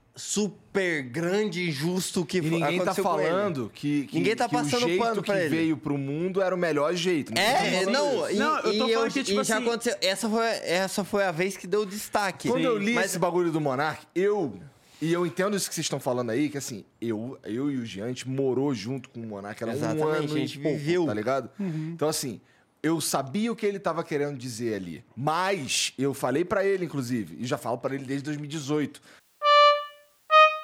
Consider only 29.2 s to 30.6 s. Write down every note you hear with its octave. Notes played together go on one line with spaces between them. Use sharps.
D5
D#5